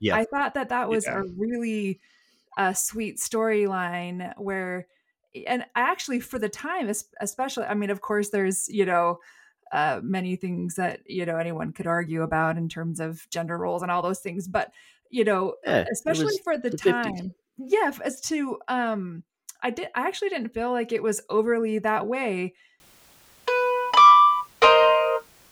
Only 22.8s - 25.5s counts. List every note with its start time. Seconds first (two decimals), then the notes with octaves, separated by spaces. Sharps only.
23.48 B4
23.94 B5 D6
24.62 A#4 C5 D#5 A#5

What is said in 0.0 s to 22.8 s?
Yeah. I thought that that was Yeah. a really uh, sweet storyline where and actually for the time especially i mean of course there's you know uh, many things that you know anyone could argue about in terms of gender roles and all those things but you know Yeah, especially for the, the 50s. time yeah as to um i did i actually didn't feel like it was overly that way